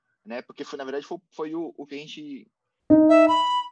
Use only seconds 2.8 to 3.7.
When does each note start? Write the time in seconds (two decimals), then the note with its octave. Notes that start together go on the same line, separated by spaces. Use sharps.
2.90 D#4
3.09 E5
3.28 B5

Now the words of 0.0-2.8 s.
né? Porque foi, na verdade, foi, foi o, o que a gente,